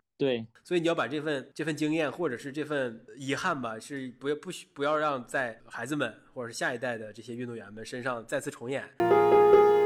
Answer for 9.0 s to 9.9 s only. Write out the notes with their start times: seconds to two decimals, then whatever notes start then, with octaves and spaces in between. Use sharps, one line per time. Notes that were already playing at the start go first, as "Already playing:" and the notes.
Already playing: A#2 F3 F4 A#4
9.11 G#4
9.32 G#4
9.53 G#4